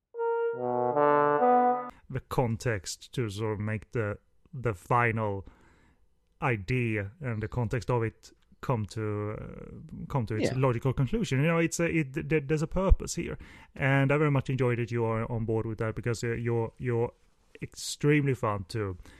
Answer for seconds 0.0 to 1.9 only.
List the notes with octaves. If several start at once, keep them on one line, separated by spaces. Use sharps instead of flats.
A#4
B2
D3
B3